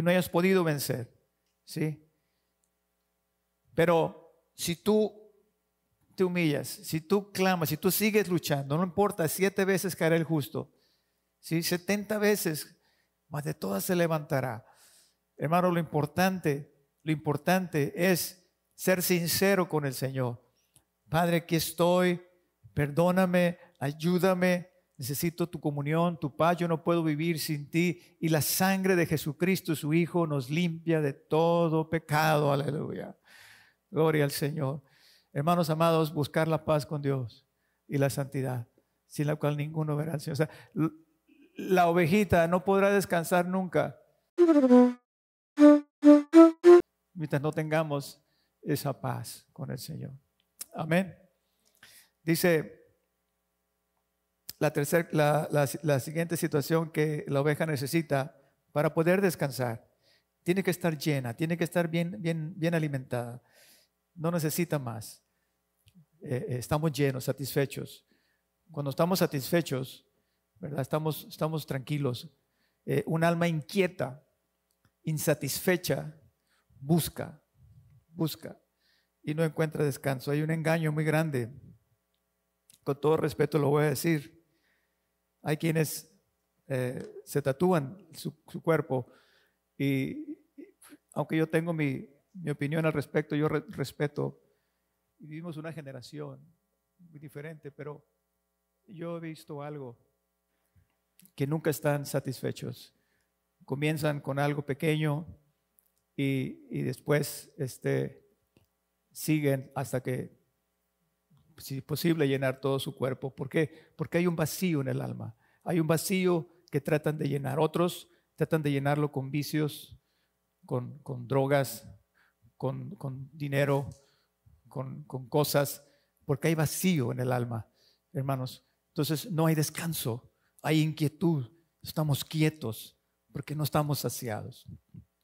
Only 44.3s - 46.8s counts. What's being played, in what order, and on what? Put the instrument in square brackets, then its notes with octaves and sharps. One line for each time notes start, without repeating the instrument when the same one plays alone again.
[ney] F4
E4
D4
C4
B3
D4
D4
E4
F4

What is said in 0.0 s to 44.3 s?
no hayas podido vencer, ¿sí? Pero si tú te humillas, si tú clamas, si tú sigues luchando, no importa, siete veces caerá el justo, si setenta veces, más de todas se levantará. Hermano, lo importante, lo importante es ser sincero con el Señor. Padre, aquí estoy, perdóname, ayúdame, necesito tu comunión, tu paz, yo no puedo vivir sin ti. Y la sangre de Jesucristo, su Hijo, nos limpia de todo pecado. Aleluya. Gloria al Señor. Hermanos amados, buscar la paz con Dios y la santidad, sin la cual ninguno verá al Señor. O sea, la ovejita no podrá descansar nunca